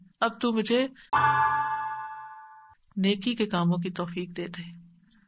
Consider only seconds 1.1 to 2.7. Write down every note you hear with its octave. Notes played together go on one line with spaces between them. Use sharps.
A5 C6 D6 F6 F#6 G#6